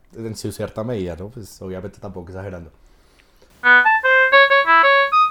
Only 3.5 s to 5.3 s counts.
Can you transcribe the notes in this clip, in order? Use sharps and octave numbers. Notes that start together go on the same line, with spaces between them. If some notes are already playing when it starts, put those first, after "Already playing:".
B3
A5
C5
C#5
C#5
E4
C#5
D#6